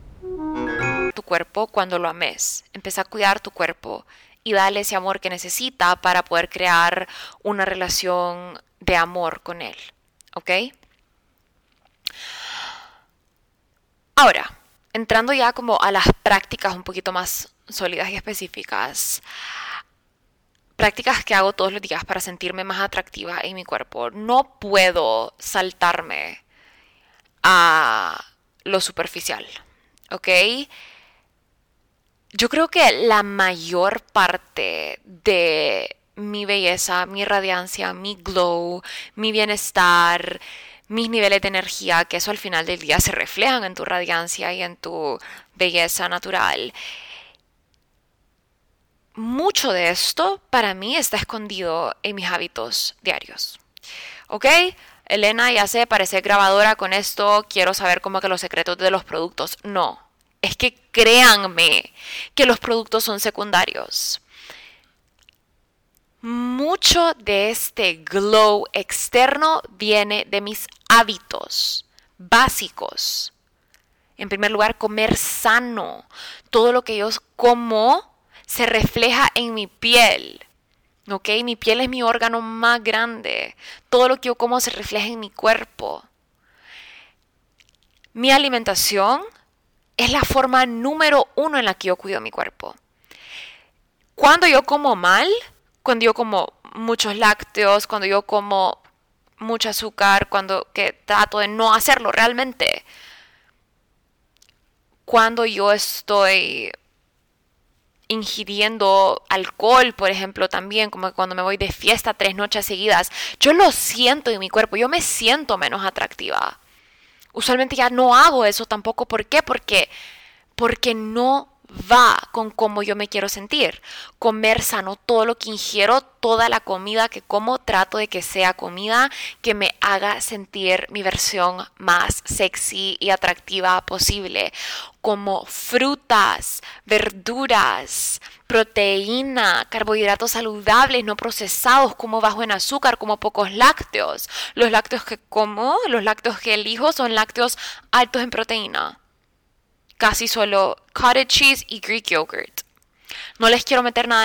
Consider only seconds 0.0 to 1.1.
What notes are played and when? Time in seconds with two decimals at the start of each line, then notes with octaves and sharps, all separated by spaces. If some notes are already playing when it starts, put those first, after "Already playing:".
0.23 F#4
0.37 D#4
0.54 B2
0.67 A#2 G#6
0.79 F2 B2 F6 C#7 D#7
0.96 F#4